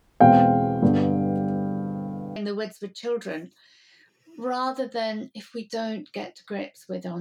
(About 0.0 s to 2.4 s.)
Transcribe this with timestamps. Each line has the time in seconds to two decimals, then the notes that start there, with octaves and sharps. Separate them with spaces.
0.20 E2 B2 G#3 C4 F5 G5
0.82 G2 D3 G3 B3